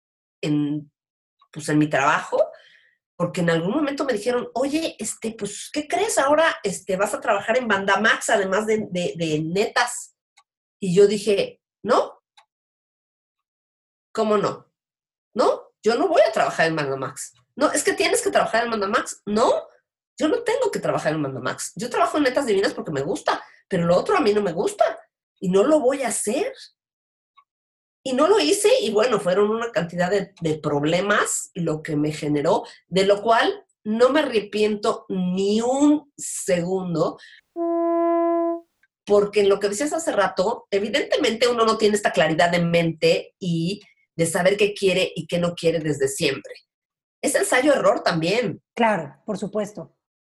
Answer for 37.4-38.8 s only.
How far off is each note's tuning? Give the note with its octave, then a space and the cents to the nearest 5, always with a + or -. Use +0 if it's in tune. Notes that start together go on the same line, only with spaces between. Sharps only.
E4 +40